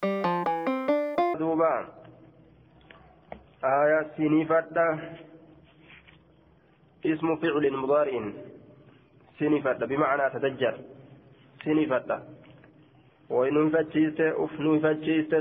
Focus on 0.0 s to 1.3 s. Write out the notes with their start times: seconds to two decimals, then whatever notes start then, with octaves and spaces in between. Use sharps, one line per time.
0.03 G3
0.24 F3
0.46 E3
0.67 C4
0.88 D4
1.18 F4